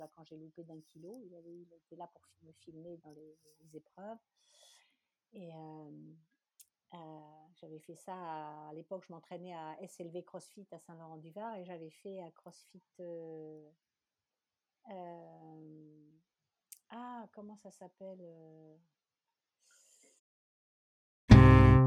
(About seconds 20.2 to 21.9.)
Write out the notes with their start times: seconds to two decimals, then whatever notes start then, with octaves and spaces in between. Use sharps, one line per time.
21.31 C2 G#2 C3 G#3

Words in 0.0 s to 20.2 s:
là, quand j'ai loupé d'un kilo. Il était là pour me filmer dans les, épreuves. Et euh, j'avais fait ça à, l'époque, je m'entraînais à SLV CrossFit à Saint-Laurent-du-Var et j'avais fait à CrossFit. ah, comment ça s'appelle